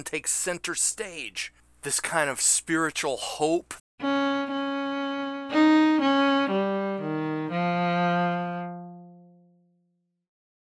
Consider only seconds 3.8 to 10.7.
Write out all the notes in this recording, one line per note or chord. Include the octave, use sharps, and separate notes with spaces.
C#4
C#4
D#4
C#4
G3
D#3
F3